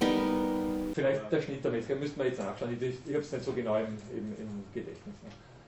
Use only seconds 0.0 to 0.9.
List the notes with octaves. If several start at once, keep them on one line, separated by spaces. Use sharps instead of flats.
G3 B3 D#4 A#4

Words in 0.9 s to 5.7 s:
Vielleicht der Schnitt der Metzger, müssten wir jetzt nachschauen. Ich, ich habe es nicht so genau im, im, im Gedächtnis. Ne?